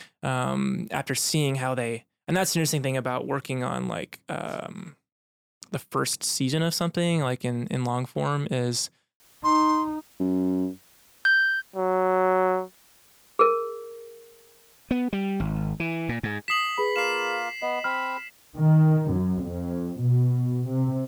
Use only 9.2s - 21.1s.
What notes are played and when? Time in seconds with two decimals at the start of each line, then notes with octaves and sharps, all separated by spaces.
9.44 D#4 C6
10.20 F#2
11.25 G6
11.76 F#3
13.39 G#4 A#4
14.91 B3
15.13 G3
15.40 G#1
15.80 E3
16.09 A#2
16.23 G#2
16.48 D#6 B6 C7 E7 F#7
16.78 G#4 B4 B5
16.96 A#3 F4 C7 E7
17.62 B3 D#5
17.84 C4 B5 F6
18.58 D#3
19.12 F#2
19.44 F2
20.01 B2
20.69 C3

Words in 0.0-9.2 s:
Um, after seeing how they, and that's the interesting thing about working on like um, the first season of something like in in long form is